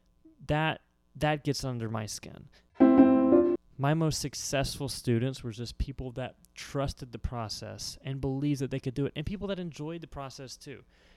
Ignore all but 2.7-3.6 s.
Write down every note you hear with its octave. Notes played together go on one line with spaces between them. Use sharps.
C4 E4
C4 E4
D4 F4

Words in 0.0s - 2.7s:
That that gets under my skin.